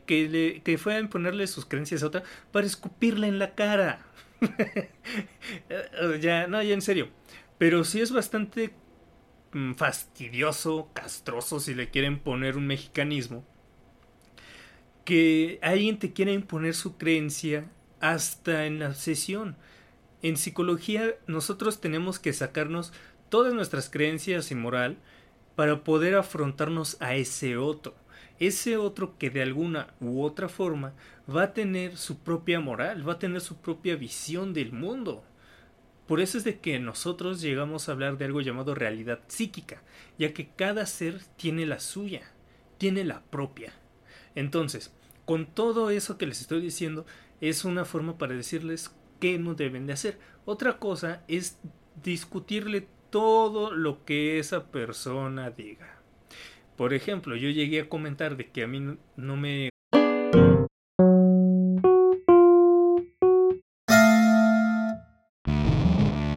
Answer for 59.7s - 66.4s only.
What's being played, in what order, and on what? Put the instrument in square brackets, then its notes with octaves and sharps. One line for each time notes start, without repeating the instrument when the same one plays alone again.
[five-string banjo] B3 D4 G#4
[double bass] G1 C3 [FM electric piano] F3 A#3 C4 [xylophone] A#4
[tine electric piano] F#3
F#4
F4
F#4
[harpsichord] A3 D#5 F5
[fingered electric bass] D2
F#1 A2 C3 D#3
D#2 F3 G3
F#1 A2 D3 G#3
D2